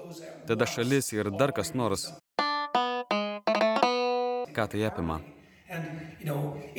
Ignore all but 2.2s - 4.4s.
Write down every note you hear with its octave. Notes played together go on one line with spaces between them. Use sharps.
D4
B3
G#3
A3
G#3
A3
C#4
B3